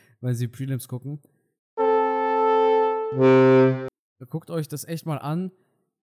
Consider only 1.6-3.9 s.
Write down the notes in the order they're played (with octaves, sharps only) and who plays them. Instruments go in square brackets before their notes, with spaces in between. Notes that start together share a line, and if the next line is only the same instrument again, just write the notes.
[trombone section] C4 A4
[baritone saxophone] C3